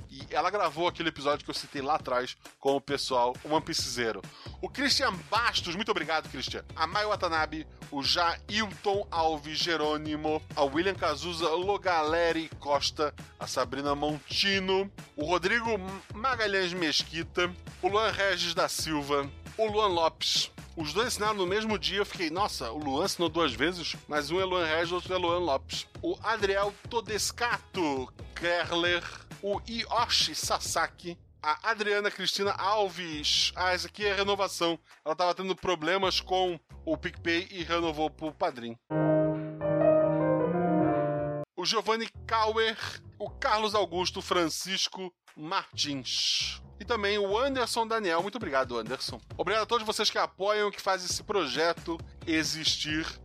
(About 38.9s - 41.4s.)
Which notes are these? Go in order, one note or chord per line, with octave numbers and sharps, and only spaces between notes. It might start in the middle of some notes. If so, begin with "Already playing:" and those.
Already playing: D#3 G#4 C5
D#5
D#3 D5
D#5
D#3 D5
C5
F3 B4
F4
D#4
D3 F4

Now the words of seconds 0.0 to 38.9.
E ela gravou aquele episódio que eu citei lá atrás com o pessoal, o One Piece Zero. O Christian Bastos, muito obrigado, Christian. A Maio Watanabe, o Jailton Alves Jerônimo, a William Cazuza Logaleri Costa, a Sabrina Montino, o Rodrigo Magalhães Mesquita, o Luan Regis da Silva, o Luan Lopes, os dois assinaram no mesmo dia. Eu fiquei, nossa, o Luan assinou duas vezes, mas um é Luan Regis, outro é Luan Lopes. O Adriel Todescato Kerler, o Yoshi Sasaki, a Adriana Cristina Alves. Ah, essa aqui é renovação. Ela tava tendo problemas com o PicPay e renovou pro padrinho.